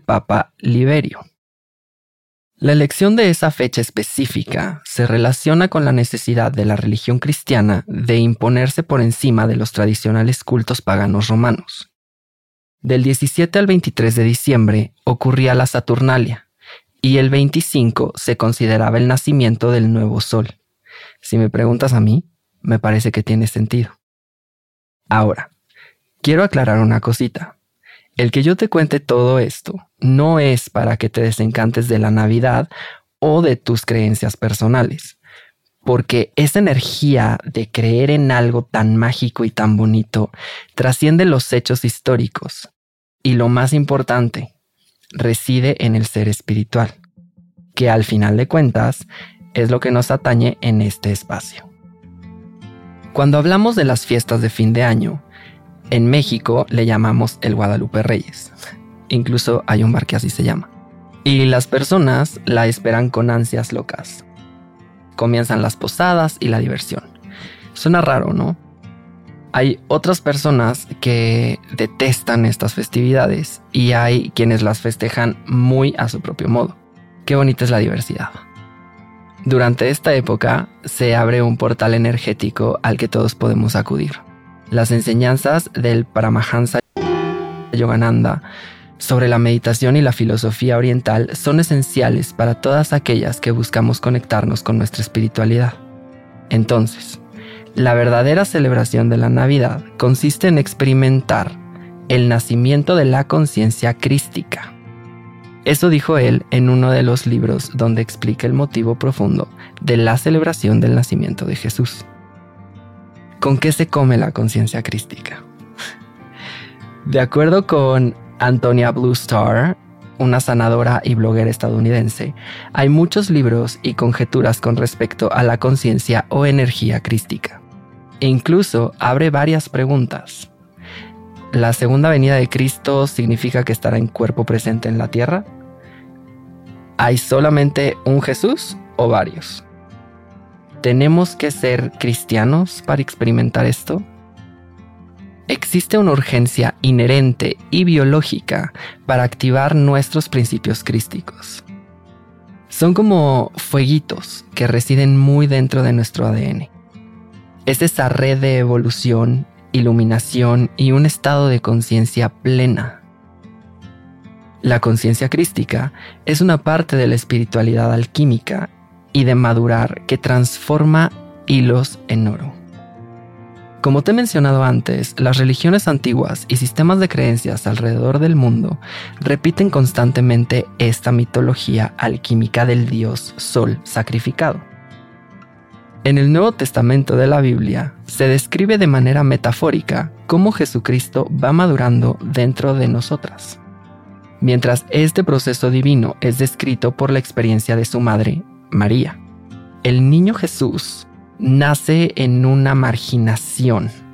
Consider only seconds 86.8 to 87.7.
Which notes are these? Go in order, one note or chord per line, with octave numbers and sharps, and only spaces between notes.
E3 F4 G4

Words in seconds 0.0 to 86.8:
Papa Liberio. La elección de esa fecha específica se relaciona con la necesidad de la religión cristiana de imponerse por encima de los tradicionales cultos paganos romanos. Del 17 al 23 de diciembre ocurría la Saturnalia y el 25 se consideraba el nacimiento del nuevo sol. Si me preguntas a mí, me parece que tiene sentido. Ahora, quiero aclarar una cosita. El que yo te cuente todo esto no es para que te desencantes de la Navidad o de tus creencias personales, porque esa energía de creer en algo tan mágico y tan bonito trasciende los hechos históricos y lo más importante, reside en el ser espiritual, que al final de cuentas es lo que nos atañe en este espacio. Cuando hablamos de las fiestas de fin de año, en México le llamamos el Guadalupe Reyes. Incluso hay un bar que así se llama. Y las personas la esperan con ansias locas. Comienzan las posadas y la diversión. Suena raro, ¿no? Hay otras personas que detestan estas festividades y hay quienes las festejan muy a su propio modo. Qué bonita es la diversidad. Durante esta época se abre un portal energético al que todos podemos acudir. Las enseñanzas del Paramahansa